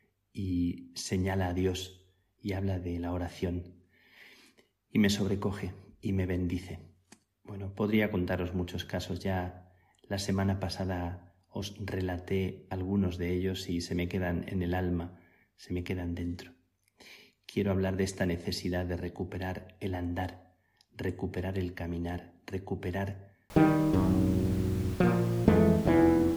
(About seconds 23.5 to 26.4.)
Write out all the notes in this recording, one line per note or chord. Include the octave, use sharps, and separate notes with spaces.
D#3 G3
D#1 G#1 F#2
A#2 F3
F2 E3 G#3 A3
F1 E2 B2 E3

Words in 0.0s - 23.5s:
Y señala a Dios y habla de la oración. Y me sobrecoge y me bendice. Bueno, podría contaros muchos casos. Ya la semana pasada os relaté algunos de ellos y se me quedan en el alma, se me quedan dentro. Quiero hablar de esta necesidad de recuperar el andar, recuperar el caminar, recuperar